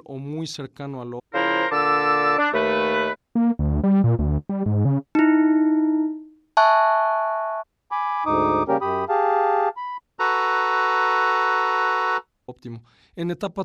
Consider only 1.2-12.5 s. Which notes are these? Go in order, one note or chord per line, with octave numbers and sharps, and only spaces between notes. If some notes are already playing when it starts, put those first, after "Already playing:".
C#3 F3 E4 A#4 C5 A#5
A#2 D3 A5 D6 E6
D4
D#2 A3 B4
A#3
D2
G3
A#2
D2
G3
G#2
C#3
D#4 E4
E5 G#5 A5 C#6 F#6
G#5 B5 D6
D2 G#2 D#4 D6 D#6
C#3 G3 A#3 C#4 G4 A#4
F#2 G4 B5 D#6
G4 G#4 F5 A5
B5
F#4 A4 B4 A#5